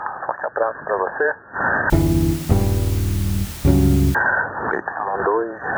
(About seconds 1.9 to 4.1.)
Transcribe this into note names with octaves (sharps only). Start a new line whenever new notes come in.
G1 E2 E3
D#1 G2 G3
C#2 G2 C#3 F#3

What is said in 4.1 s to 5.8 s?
Y2